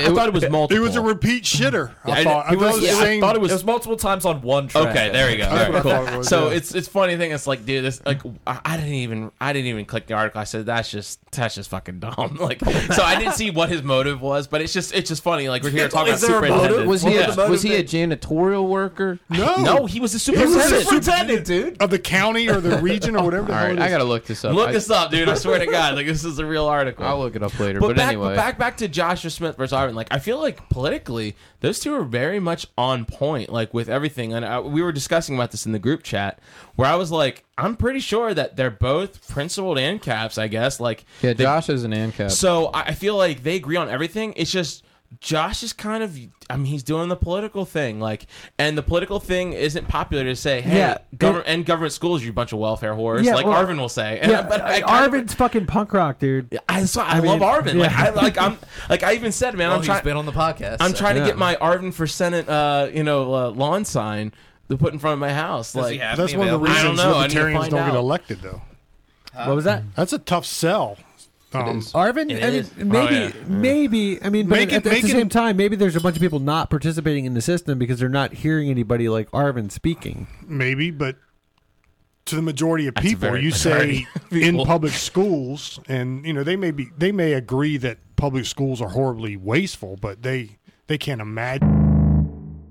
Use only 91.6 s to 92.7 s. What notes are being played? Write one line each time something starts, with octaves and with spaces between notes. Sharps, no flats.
D#2 D#3 G#3